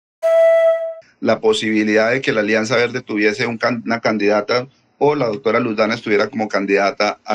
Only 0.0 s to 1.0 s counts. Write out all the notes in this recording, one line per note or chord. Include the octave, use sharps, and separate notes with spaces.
E5